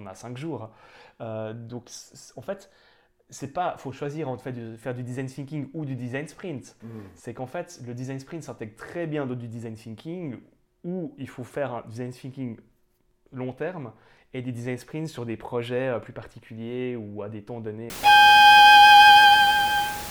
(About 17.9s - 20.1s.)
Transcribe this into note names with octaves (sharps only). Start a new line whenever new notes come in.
G#5 G6